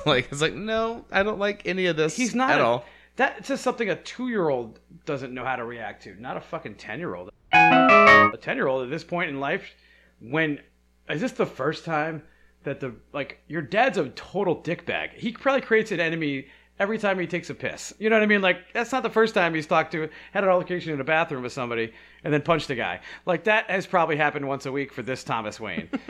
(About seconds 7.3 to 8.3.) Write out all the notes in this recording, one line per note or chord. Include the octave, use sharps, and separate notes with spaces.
E3 F#5 G#5
C4 E5 F#5
G#3 D5 E5
G#2 C#5 D#5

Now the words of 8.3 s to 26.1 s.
A ten-year-old at this point in life, when is this the first time that the like your dad's a total dickbag? He probably creates an enemy every time he takes a piss. You know what I mean? Like that's not the first time he's talked to had an altercation in a bathroom with somebody and then punched a guy. Like that has probably happened once a week for this Thomas Wayne.